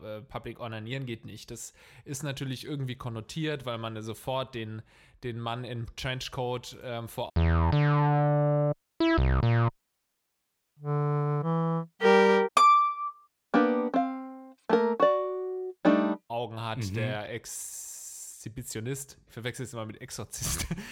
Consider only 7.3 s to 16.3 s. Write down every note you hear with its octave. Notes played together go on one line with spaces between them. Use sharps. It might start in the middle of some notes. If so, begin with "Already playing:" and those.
E2
D3
E4
C2
A#2
D3
E3
G3 G4 A#4
D6
A#3 B3 D4 G4 B4
C4 F5
A3 A#3 A#4
F#4 D5
G3 A3 D4 D#4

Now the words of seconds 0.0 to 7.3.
äh, Public Onanieren geht nicht. Das ist natürlich irgendwie konnotiert, weil man sofort den, den Mann in Trenchcoat ähm, vor